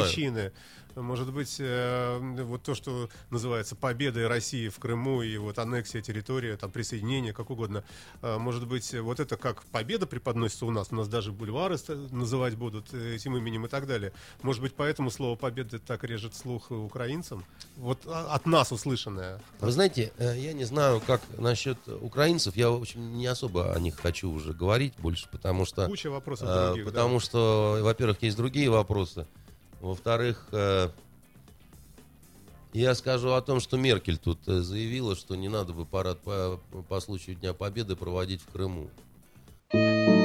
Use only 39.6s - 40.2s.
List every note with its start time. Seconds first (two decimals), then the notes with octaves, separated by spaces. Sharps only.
39.73 A2 D#5
40.07 F#3 A3 D#4